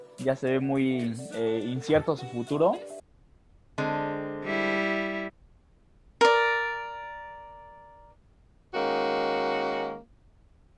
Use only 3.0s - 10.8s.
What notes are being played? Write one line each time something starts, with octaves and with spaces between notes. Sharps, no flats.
D3 G#3 C4
G3 E4
A#4 D5
D#3 G#3 A#3 C#4 F#4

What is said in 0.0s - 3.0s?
Ya se ve muy eh, incierto su futuro